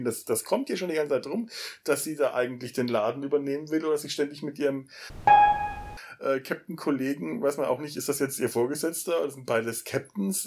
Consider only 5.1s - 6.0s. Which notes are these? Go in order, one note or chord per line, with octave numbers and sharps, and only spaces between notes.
G#5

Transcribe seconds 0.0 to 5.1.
Das, das kommt hier schon die ganze Zeit rum, dass sie da eigentlich den Laden übernehmen will oder sich ständig mit ihrem